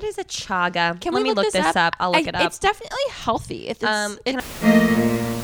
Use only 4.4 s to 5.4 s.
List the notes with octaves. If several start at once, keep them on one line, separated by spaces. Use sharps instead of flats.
F3 A3 A#3 D#5
A#2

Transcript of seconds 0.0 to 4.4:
is a chaga? Can Let we me look, this up? I'll look I- it up. It's definitely healthy. It's, um, it's, can